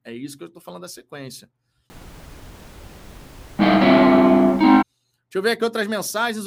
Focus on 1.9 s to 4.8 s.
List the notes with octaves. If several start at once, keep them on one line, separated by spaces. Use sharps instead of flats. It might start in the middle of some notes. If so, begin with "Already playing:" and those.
G3 D#4 E4 D#5 F5
G3 C4 D4 F4 C#5 E5
C4 D#4